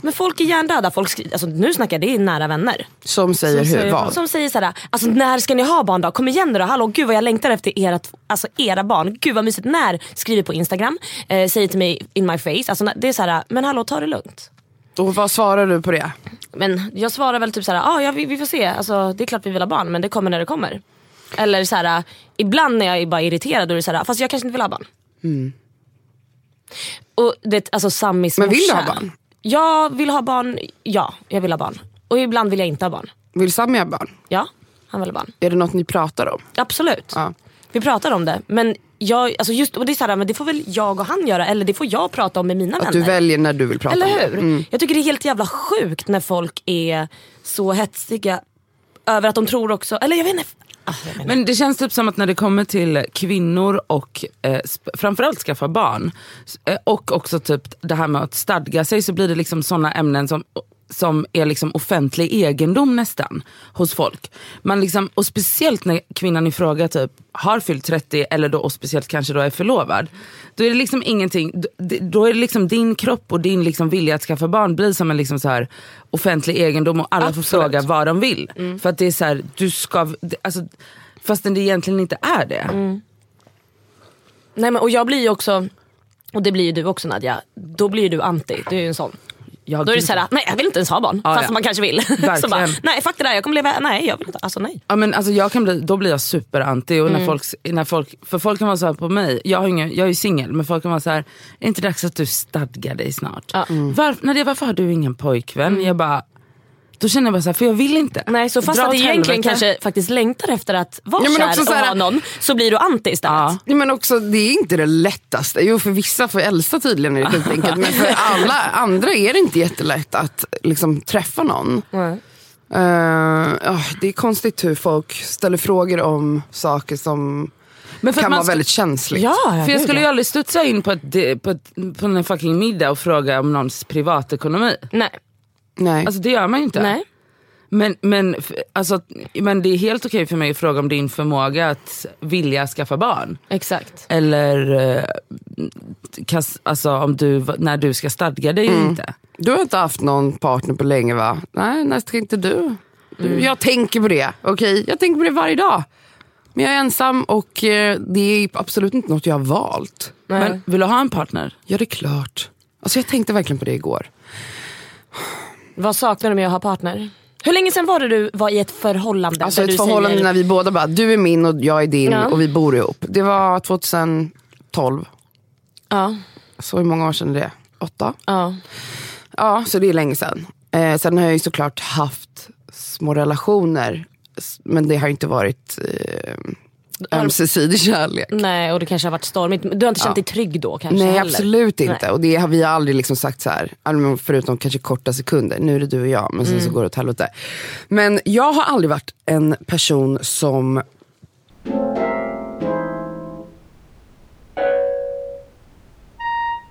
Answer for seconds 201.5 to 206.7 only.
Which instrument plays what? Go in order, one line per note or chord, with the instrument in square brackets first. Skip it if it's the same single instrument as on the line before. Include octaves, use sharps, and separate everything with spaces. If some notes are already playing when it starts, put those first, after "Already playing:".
[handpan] G#3 A3 C4 C#4 F4 A4
F4 G4 A#4 E5 F5
E3 G#3 D#4 E4 G#4 C5
[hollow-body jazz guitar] B4 C#5 F#5
[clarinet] A#5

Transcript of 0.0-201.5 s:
Men folk är hjärndöda. Folk skri- alltså, nu snackar jag, det är nära vänner. Som säger Som hur? säger vad? Som säger såhär, alltså när ska ni ha barn då? Kom igen nu då, hallå gud vad jag längtar efter era, alltså, era barn. Gud vad mysigt. När? Skriver på Instagram, eh, säger till mig in my face. Alltså, det är såhär, men hallå ta det lugnt. Och vad svarar du på det? Men jag svarar väl typ såhär, ah, ja vi, vi får se. Alltså, det är klart vi vill ha barn men det kommer när det kommer. Eller såhär, ibland när jag är bara irriterad då är det såhär, fast jag kanske inte vill ha barn. Och det, alltså Samis Men vill du ha barn? Jag vill ha barn, ja jag vill ha barn. Och ibland vill jag inte ha barn. Vill Sami ha barn? Ja, han vill ha barn. Är det något ni pratar om? Absolut. Ja. Vi pratar om det. Men jag, alltså just, och det, är så här, men det får väl jag och han göra eller det får jag prata om med mina Att vänner. du väljer när du vill prata Eller om det. hur? Mm. Jag tycker det är helt jävla sjukt när folk är så hetsiga över att de tror också, eller jag vet inte. Ah, jag vet inte. Men det känns typ som att när det kommer till kvinnor och eh, framförallt skaffa barn eh, och också typ det här med att stadga sig så blir det liksom såna ämnen som som är liksom offentlig egendom nästan hos folk. Man liksom, och speciellt när kvinnan i fråga typ har fyllt 30 eller då, och speciellt kanske då är förlovad. Då är det liksom ingenting, då är det liksom din kropp och din liksom vilja att skaffa barn blir som en liksom så här offentlig egendom och alla får Absolut. fråga vad de vill. För att det är så här, du ska, alltså, fastän det egentligen inte är det. Nej, men, och jag blir ju också, och det blir ju du också Nadja, då blir ju du anti. Du är ju en sån. Jag, Då är det såhär, nej jag vill inte ens ha barn. Ja, fast ja. man kanske vill. så bara, nej fuck det där, jag kommer leva, nej jag vill inte. Alltså nej. Ja, men alltså jag kan bli, då blir jag superanti. Och Mm. när folk, när folk, för folk kan vara så här på mig, jag, har ingen, jag är ju singel, men folk kan vara så här, är det inte dags att du stadgar dig snart? Ja. Mm. Var, Nadia, varför har du ingen pojkvän? Jag bara, då känner jag bara så här, för jag vill inte. Nej så fast att egentligen helvete. kanske faktiskt längtar efter att vara Ja, kär och här- ha någon, så blir du anti istället. Ja. Men också, det är inte det lättaste. Jo, för vissa, för Elsa tydligen är det skitenkelt. men för alla andra är det inte jättelätt att liksom, träffa någon. Nej. Eh, ja, det är konstigt hur folk ställer frågor om saker som Men kan vara väldigt känsligt. Ja, ja, För jag skulle ju aldrig studsa in på, ett, på, ett, på en fucking middag och fråga om någons privatekonomi. Nej. Nej. Alltså det gör man ju inte. Nej. Men, men, alltså, men det är helt okej för mig att fråga om din förmåga att vilja skaffa barn. Exakt. Eller eh, alltså, om du, när du ska stadga dig Mm. inte. Du har inte haft någon partner på länge va? Nej, när ska inte du? du Jag tänker på det, okej? Jag tänker på det varje dag. Men jag är ensam och eh, det är absolut inte något jag har valt. Nej. Men vill du ha en partner? Ja, det är klart. Alltså jag tänkte verkligen på det igår. Vad saknar du med att ha partner? Hur länge sedan var det du var i ett förhållande? Alltså ett förhållande säger, när vi båda bara, du är min och jag är din Ja. och vi bor ihop. Det var 2012. Ja, Så hur många år sedan är det? Åtta? ja. Ja, så det är länge sedan. Eh, sen har jag ju såklart haft små relationer. Men det har inte varit eh, ömsesidig kärlek. Nej och det kanske har varit stormigt. Du har inte känt dig trygg då kanske Nej heller? absolut inte. Nej. Och det har vi aldrig liksom sagt så här, ja, förutom kanske korta sekunder. Nu är det du och jag, men sen Mm. så går det åt helvete. Men jag har aldrig varit en person som